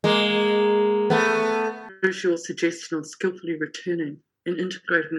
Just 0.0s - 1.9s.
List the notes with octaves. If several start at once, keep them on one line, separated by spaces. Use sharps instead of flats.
G#3 A#3
A3 B3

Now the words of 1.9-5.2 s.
is your suggestion on skillfully returning and integrating